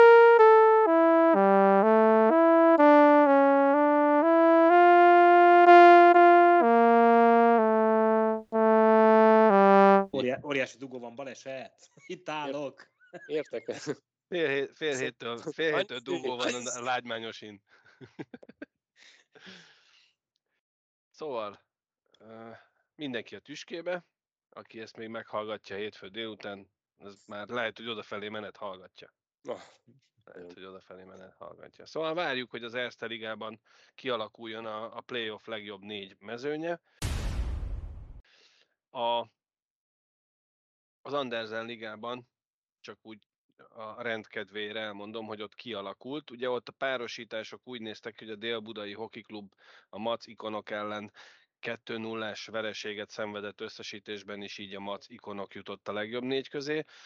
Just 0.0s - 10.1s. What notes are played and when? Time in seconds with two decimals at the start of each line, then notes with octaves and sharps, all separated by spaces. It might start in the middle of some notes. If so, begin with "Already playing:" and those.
Already playing: A#4
0.39 A4
0.87 E4
1.35 G3
1.83 A3
2.31 E4
2.78 D4
3.27 C#4
3.74 D4
4.23 E4
4.70 F4
5.66 F4
6.14 F4
6.62 A#3
7.58 A3
8.54 A3
9.50 G3